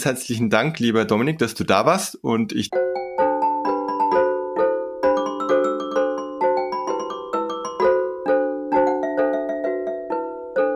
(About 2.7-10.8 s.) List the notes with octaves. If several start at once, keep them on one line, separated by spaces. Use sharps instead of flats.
F#4 C5 F#5
G5
D4 A4 C5 A5
A5
D4 G4 B4 B5
B5
A5
F#4 A4 C5 B5
E4 A4 C5
D4 G4 C5 B5
D6
C6
E6
D4 F#4 A4 C5 D6
E6
D6
D6
D4 A4 C5 C6
C6
F#4 C5 A5
G5
B5
E4 G4 B4 C6
C6
D6
E4 B4 E6
D6
C6
F#4 A4 C5 B5
D4 A4 C5
D4 F#4 C5 A5
F#5
E5
D4 A4 C5 E5
E5
E5
F#4 B4 E5
E5
E4 B4
D4 A4 C5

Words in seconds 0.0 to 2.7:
herzlichen Dank, lieber Dominik, dass du da warst und ich